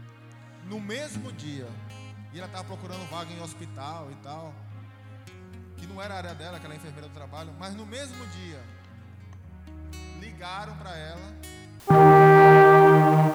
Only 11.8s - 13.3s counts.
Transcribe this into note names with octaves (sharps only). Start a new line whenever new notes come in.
D#3 G4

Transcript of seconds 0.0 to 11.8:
No mesmo dia, e ela estava procurando vaga em hospital e tal, que não era a área dela, que ela é enfermeira do trabalho, mas no mesmo dia, ligaram para ela